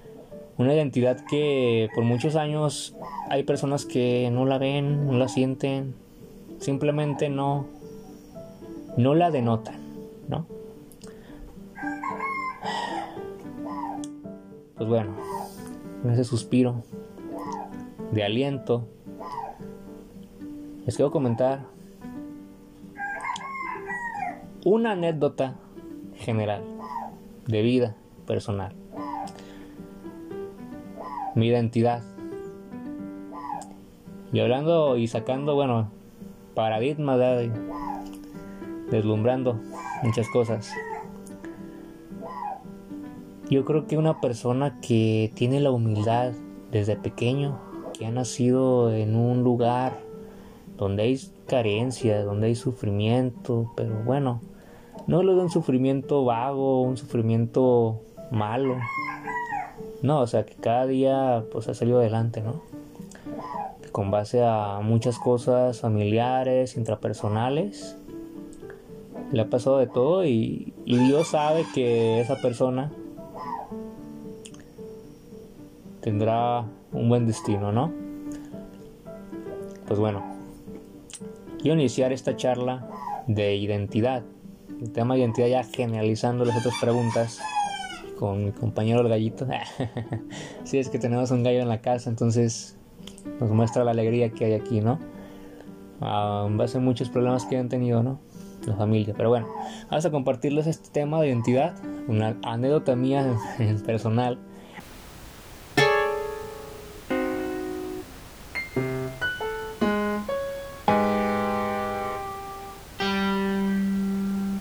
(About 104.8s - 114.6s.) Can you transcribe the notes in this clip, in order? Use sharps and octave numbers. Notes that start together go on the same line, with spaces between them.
G#4 A4 C#5 D5
C4 D#4 F#4
C7
C3
F#6
A4
G#3
C#5
G#2 G4 B4 G#5
G3 G4